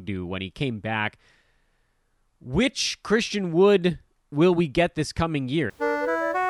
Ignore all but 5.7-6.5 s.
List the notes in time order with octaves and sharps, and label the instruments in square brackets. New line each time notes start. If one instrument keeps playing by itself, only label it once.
[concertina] D4 [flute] A#4
[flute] B4
[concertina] E4
[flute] D5
[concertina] F#4